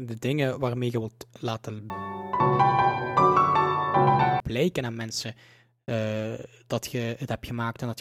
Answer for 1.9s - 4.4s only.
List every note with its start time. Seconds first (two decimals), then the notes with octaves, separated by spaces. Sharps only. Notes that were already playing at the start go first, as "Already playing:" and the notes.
Already playing: G2 F#3 A5 C#6
2.33 B5
2.40 C#2 B2 F#3 A5 C#6
2.59 G5 B5
2.79 G5 B5
3.17 F#2 D3 F#3 B5 D6
3.36 C#6 E6
3.55 A5 C#6
3.94 C#2 B2 F#3 G5 B5
4.07 G5 B5
4.19 F#5 A5